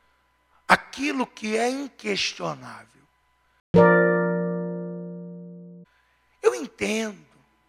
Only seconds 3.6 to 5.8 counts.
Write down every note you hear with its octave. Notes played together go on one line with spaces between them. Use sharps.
F3 A#4 D5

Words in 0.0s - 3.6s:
aquilo que é inquestionável.